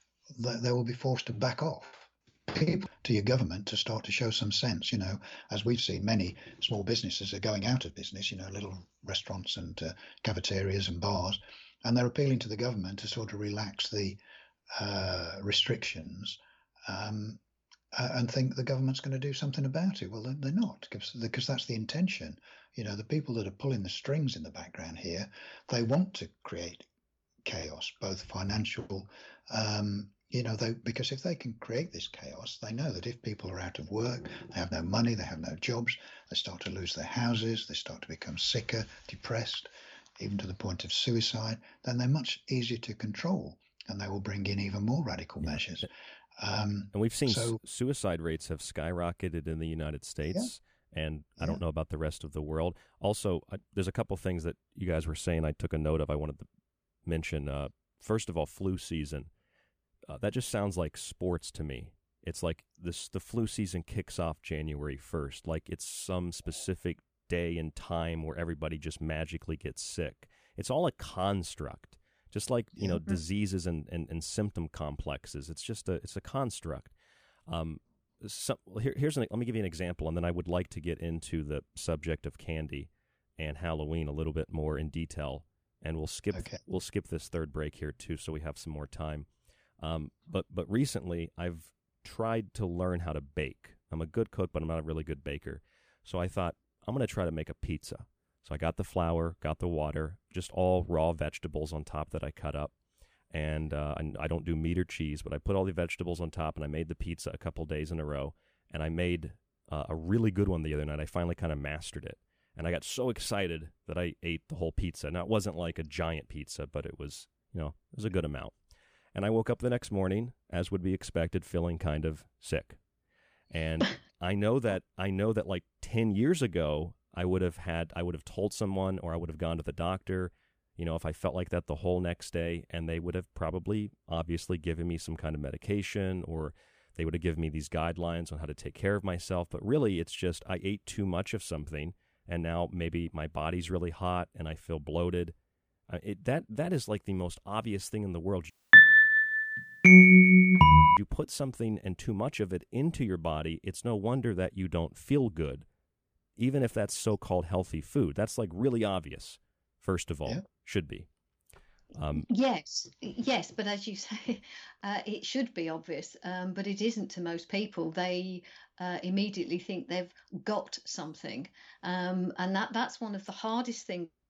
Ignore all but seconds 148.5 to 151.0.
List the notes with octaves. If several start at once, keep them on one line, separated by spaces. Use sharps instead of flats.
A6
F#3 C#7 D7
D#2 B5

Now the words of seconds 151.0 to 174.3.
You put something and too much of it into your body, it's no wonder that you don't feel good, even if that's so-called healthy food. That's like really obvious. First of all, yeah. should be. Um, yes, yes, but as you say, uh, it should be obvious, um, but it isn't to most people. They uh, immediately think they've got something, um, and that that's one of the hardest things